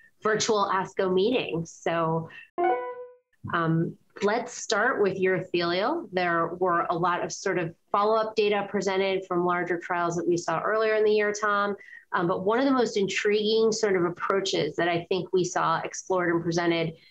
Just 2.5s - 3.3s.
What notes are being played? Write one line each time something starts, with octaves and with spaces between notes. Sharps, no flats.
F4
F#5
B4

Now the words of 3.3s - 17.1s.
um, let's start with urothelial. There were a lot of sort of follow up data presented from larger trials that we saw earlier in the year, Tom. Um, but one of the most intriguing sort of approaches that I think we saw explored and presented